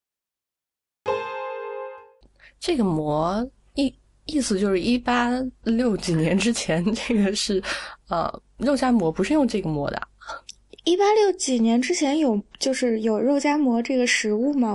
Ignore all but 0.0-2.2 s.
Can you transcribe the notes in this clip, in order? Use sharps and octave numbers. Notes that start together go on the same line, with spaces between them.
G#4 A#4 C5 A5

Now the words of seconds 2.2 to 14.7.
这个馍意意思就是一八六几年之前，这个是呃肉夹馍不是用这个馍的。一八六几年之前有就是有肉夹馍这个食物吗？